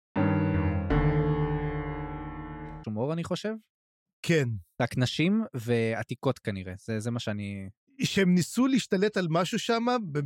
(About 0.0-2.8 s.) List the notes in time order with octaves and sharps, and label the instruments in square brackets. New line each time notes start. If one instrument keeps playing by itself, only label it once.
[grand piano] G2 D#3 C#4
[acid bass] F2
[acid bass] F1 [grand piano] D#2 [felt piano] D3